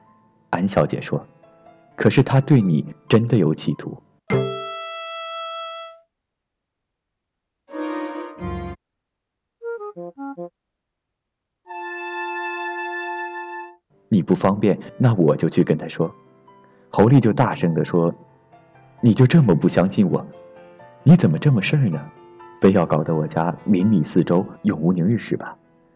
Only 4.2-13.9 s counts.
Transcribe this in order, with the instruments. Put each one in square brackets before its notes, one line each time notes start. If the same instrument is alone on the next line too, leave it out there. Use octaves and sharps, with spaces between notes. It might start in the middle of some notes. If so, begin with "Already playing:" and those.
[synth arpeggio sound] C3 G3 [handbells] G4 A4 C7 [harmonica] E5
[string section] D4 D#4 F4 A#4 B4 C#5
C#2 F#2 F3 F4
[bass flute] A#4
G#4
F3
C#4
F3
[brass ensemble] F4 A5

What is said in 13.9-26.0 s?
你不方便，那我就去跟他说。”侯丽就大声地说：“你就这么不相信我？你怎么这么事儿呢？非要搞得我家邻里四周永无宁日是吧？